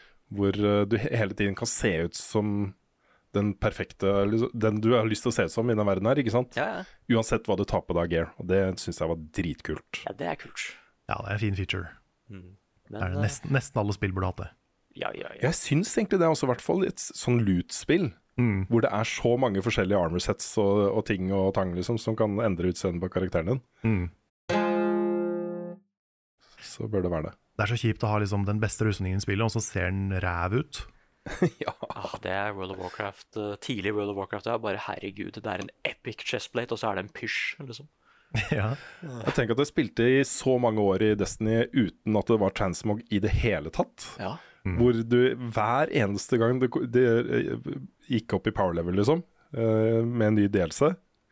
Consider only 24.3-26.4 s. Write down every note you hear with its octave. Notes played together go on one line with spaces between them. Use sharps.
F3 G#3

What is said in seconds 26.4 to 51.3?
Så bør det være det. Det er så kjipt å ha liksom den beste rustningen i spillet, og så ser den ræv ut. Ah, det er World of Warcraft. eh, tidlig World of Warcraft. Det er bare herregud, det er en epic chestplate, og så er det en pysj, liksom. ja. Jeg tenker at jeg spilte i så mange år i Destiny uten at det var transmog i det hele tatt. Ja. Hvor du hver eneste gang det, det eh, gikk opp i power level, liksom, med en ny delelse,